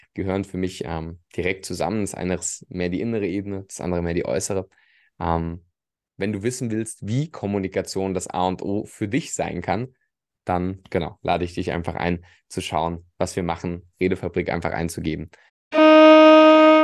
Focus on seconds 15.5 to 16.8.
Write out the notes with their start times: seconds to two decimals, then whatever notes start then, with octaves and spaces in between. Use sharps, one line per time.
15.75 D#4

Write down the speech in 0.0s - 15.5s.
gehören für mich ähm, direkt zusammen. Das eine ist mehr die innere Ebene, das andere mehr die äußere. Ähm, wenn du wissen willst, wie Kommunikation das A und O für dich sein kann, dann genau, lade ich dich einfach ein, zu schauen, was wir machen, Redefabrik einfach einzugeben